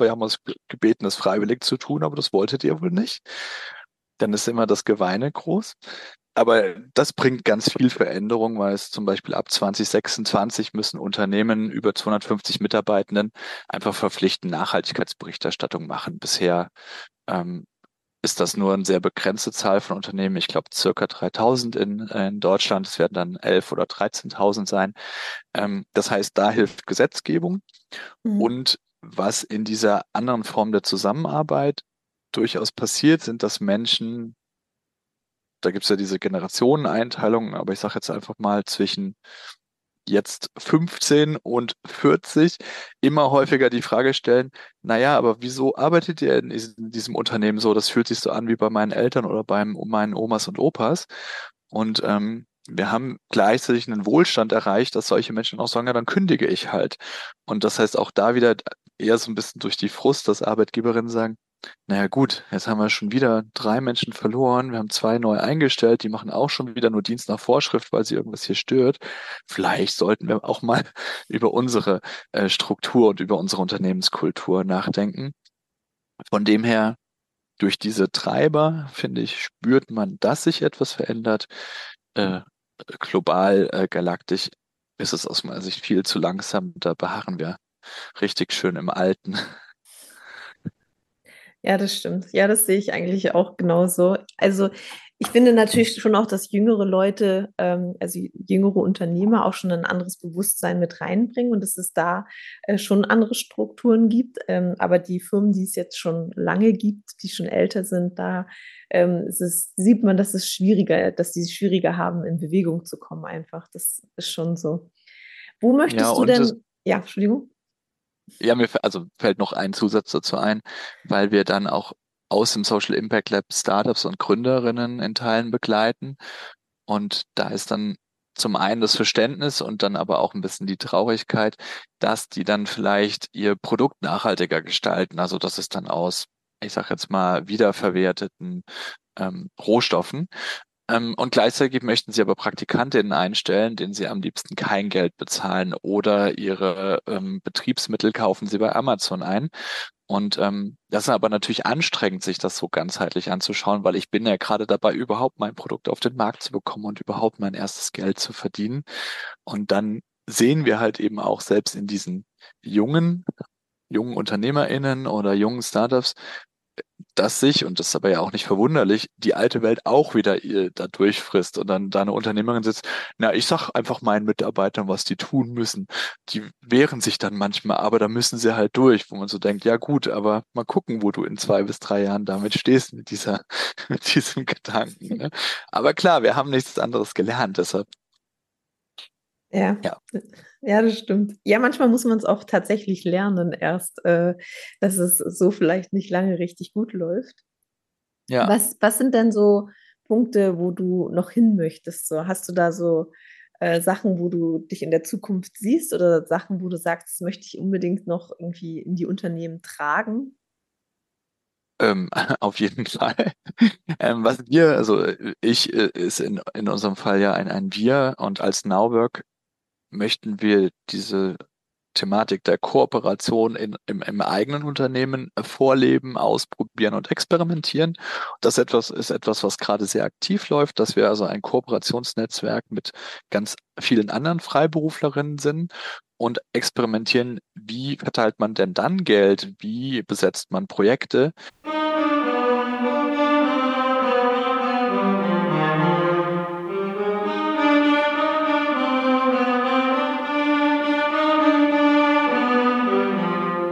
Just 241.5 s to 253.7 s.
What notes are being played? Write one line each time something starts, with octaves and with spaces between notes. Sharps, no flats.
D#4
D4
B3
D4
D4
C4
B3
C4
B3
G3
F3
D#3
F3
G3
G#3
D#4
D4
D4
D#4
D4
C4
B3
C4
D4
D4
D4
D#4
D4
D4
B3
G3
F3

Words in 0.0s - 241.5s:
Weil wir haben uns gebeten, es freiwillig zu tun, aber das wolltet ihr wohl nicht. Dann ist immer das Geweine groß. Aber das bringt ganz viel Veränderung, weil es zum Beispiel ab 2026 müssen Unternehmen über 250 Mitarbeitenden einfach verpflichtend Nachhaltigkeitsberichterstattung machen. Bisher ähm, ist das nur eine sehr begrenzte Zahl von Unternehmen. Ich glaube, circa 3000 in, in Deutschland. Es werden dann 11 oder 13.000 sein. Ähm, das heißt, da hilft Gesetzgebung. Mhm. Und was in dieser anderen Form der Zusammenarbeit durchaus passiert, sind, dass Menschen da gibt es ja diese Generationeneinteilung, aber ich sage jetzt einfach mal zwischen jetzt 15 und 40 immer häufiger die Frage stellen, naja, aber wieso arbeitet ihr in diesem Unternehmen so? Das fühlt sich so an wie bei meinen Eltern oder beim meinen Omas und Opas. Und ähm, wir haben gleichzeitig einen Wohlstand erreicht, dass solche Menschen auch sagen, ja, dann kündige ich halt. Und das heißt auch da wieder eher so ein bisschen durch die Frust, dass Arbeitgeberinnen sagen, naja gut, jetzt haben wir schon wieder drei Menschen verloren. Wir haben zwei neu eingestellt, die machen auch schon wieder nur Dienst nach Vorschrift, weil sie irgendwas hier stört. Vielleicht sollten wir auch mal über unsere äh, Struktur und über unsere Unternehmenskultur nachdenken. Von dem her, durch diese Treiber, finde ich, spürt man, dass sich etwas verändert. Äh, global, äh, galaktisch ist es aus meiner Sicht viel zu langsam. Da beharren wir richtig schön im Alten. Ja, das stimmt. Ja, das sehe ich eigentlich auch genauso. Also ich finde natürlich schon auch, dass jüngere Leute, ähm, also jüngere Unternehmer auch schon ein anderes Bewusstsein mit reinbringen und dass es da äh, schon andere Strukturen gibt. Ähm, aber die Firmen, die es jetzt schon lange gibt, die schon älter sind, da ähm, es, sieht man, dass es schwieriger, dass die es schwieriger haben, in Bewegung zu kommen einfach. Das ist schon so. Wo möchtest ja, du denn? Ja, Entschuldigung. Ja, mir also fällt noch ein Zusatz dazu ein, weil wir dann auch aus dem Social Impact Lab Startups und Gründerinnen in Teilen begleiten. Und da ist dann zum einen das Verständnis und dann aber auch ein bisschen die Traurigkeit, dass die dann vielleicht ihr Produkt nachhaltiger gestalten. Also dass es dann aus, ich sag jetzt mal, wiederverwerteten ähm, Rohstoffen. Ähm, und gleichzeitig möchten sie aber Praktikantinnen einstellen, denen sie am liebsten kein Geld bezahlen oder ihre ähm, Betriebsmittel kaufen sie bei Amazon ein. Und ähm, das ist aber natürlich anstrengend, sich das so ganzheitlich anzuschauen, weil ich bin ja gerade dabei, überhaupt mein Produkt auf den Markt zu bekommen und überhaupt mein erstes Geld zu verdienen. Und dann sehen wir halt eben auch selbst in diesen jungen, jungen UnternehmerInnen oder jungen Startups, dass sich, und das ist aber ja auch nicht verwunderlich, die alte Welt auch wieder ihr da durchfrisst und dann da eine Unternehmerin sitzt, na, ich sag einfach meinen Mitarbeitern, was die tun müssen. Die wehren sich dann manchmal, aber da müssen sie halt durch, wo man so denkt, ja gut, aber mal gucken, wo du in zwei bis drei Jahren damit stehst mit dieser, mit diesem Gedanken. Ne? Aber klar, wir haben nichts anderes gelernt, deshalb ja. ja. Ja, das stimmt. Ja, manchmal muss man es auch tatsächlich lernen erst, äh, dass es so vielleicht nicht lange richtig gut läuft. Ja. Was, was sind denn so Punkte, wo du noch hin möchtest? So, hast du da so äh, Sachen, wo du dich in der Zukunft siehst oder Sachen, wo du sagst, das möchte ich unbedingt noch irgendwie in die Unternehmen tragen? Ähm, auf jeden Fall. ähm, was wir, also ich äh, ist in, in unserem Fall ja ein, ein Wir und als Nowwork möchten wir diese Thematik der Kooperation in, im, im eigenen Unternehmen vorleben, ausprobieren und experimentieren. Das etwas, ist etwas, was gerade sehr aktiv läuft, dass wir also ein Kooperationsnetzwerk mit ganz vielen anderen Freiberuflerinnen sind und experimentieren, wie verteilt man denn dann Geld, wie besetzt man Projekte,